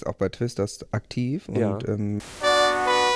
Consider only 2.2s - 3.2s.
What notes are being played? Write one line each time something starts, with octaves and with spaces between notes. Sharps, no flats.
B3 D4 F#4 D5
B4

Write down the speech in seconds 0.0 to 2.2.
auch bei Twisters aktiv und Ja. ähm,